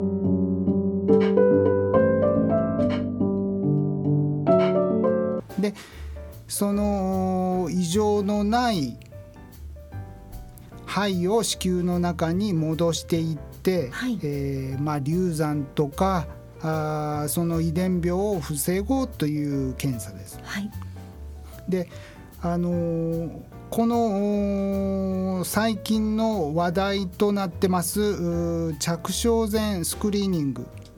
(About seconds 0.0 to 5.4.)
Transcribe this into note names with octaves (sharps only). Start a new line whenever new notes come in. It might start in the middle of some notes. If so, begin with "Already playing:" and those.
Already playing: F#2 G3
F#2
G3
G3 A4
B4
G2
B4
A1 C5
D5
A1
E5
G1 D5
G3
D3
D3
F#3 E5
D5
A3
C5